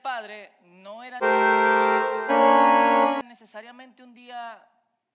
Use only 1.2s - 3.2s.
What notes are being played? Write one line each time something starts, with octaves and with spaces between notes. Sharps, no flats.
A3 G4 A#4 C5
A#3 C#4 D4 C#5 G#5 B5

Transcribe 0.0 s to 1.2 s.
Padre no era